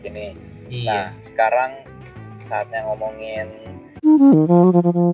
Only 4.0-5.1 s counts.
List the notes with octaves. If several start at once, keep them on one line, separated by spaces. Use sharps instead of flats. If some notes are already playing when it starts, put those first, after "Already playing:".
D#4
C#4
D#3
F3
F#3
F3
F3
F3